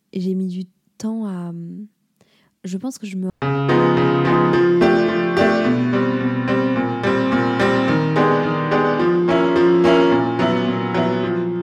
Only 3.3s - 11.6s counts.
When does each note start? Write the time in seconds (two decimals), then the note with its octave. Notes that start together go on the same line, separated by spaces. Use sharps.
3.42 C#3
3.69 F3 G#3 B3 D#4
3.97 C#3
4.25 F3 G#3 B3 D#4
4.53 F3
4.81 A3 D4 G4
5.08 F3
5.37 A3 D4 G4
5.64 B2
5.93 G3 C4
6.20 B2
6.48 G3 C4
6.76 A#2
7.03 G3 C4
7.32 A#2
7.60 G3 C4
7.88 D#3
8.16 G#3 B3 D4 G4
8.43 D#3
8.71 G#3 B3 D4 G4
8.99 F3
9.28 A#3 C#4 E4
9.56 F3
9.84 A#3 C#4 E4
10.11 A#2
10.39 F#3 B3 E4
10.67 A#2
10.94 F#3 B3 E4
11.23 F3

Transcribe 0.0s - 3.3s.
j'ai mis du temps à. Je pense que je me